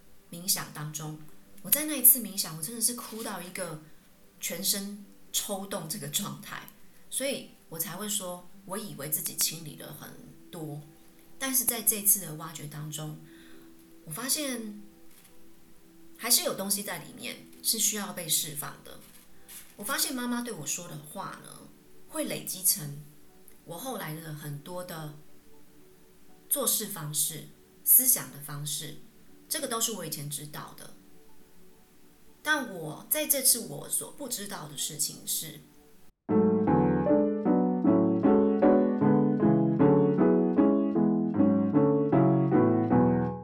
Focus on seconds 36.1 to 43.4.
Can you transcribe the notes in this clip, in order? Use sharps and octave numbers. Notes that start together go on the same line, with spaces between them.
G#2 F#3 A3
E2 D3 F#3
G#3 D4 A4 D5
F#3 B3 D4
A2 F#3 A3 C#4 E4
G#3 C#4 F#4 A4
G#3 B3 D4 F#4 C#5
D3 G#3 B3
C#3 E3 G#3
D3 F#3 A3 C#4 G#4
F#3 B3 E4 G#4
G#3 C#4 E4 G#4
E3 G#3 B3
G#2 F#3 C#4
D3 A3 C#4
C#3 F#3 C#4 E4
A2 E3 B3 F#4
E2 B2 F#3 B3 F#4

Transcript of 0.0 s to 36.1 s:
冥想当中，我在那一次冥想，我真的是哭到一个全身抽动这个状态，所以我才会说，我以为自己清理了很多，但是在这次的挖掘当中，我发现还是有东西在里面是需要被释放的。我发现妈妈对我说的话呢，会累积成。我后来的很多的做事方式、思想的方式，这个都是我以前知道的。但我在这次我所不知道的事情是，